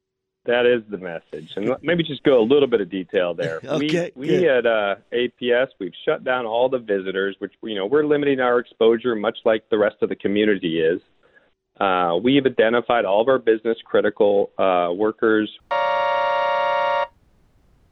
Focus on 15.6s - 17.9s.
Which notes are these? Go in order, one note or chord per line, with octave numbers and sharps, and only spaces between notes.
C#5 D5 F5 A#5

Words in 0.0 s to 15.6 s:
That is the message, and maybe just go a little bit of detail there. okay, we we at uh, APS we've shut down all the visitors, which you know we're limiting our exposure, much like the rest of the community is. Uh, we've identified all of our business critical uh, workers.